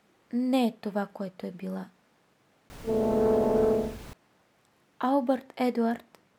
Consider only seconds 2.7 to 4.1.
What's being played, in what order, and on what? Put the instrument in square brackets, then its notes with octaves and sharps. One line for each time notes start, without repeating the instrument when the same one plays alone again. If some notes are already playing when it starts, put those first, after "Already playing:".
[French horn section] D2 A#2 G#3 A3 B3 A4